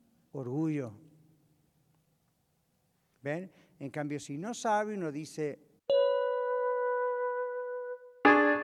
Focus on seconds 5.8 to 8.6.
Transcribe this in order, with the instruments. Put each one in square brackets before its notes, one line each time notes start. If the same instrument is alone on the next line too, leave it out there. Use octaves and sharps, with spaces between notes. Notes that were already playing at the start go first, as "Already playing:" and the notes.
[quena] B4 [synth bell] C#5
[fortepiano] D4 G#4 D5 [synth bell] C#6 G#6 A6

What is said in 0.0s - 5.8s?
Orgullo. ¿Ven? En cambio, si no sabe, uno dice,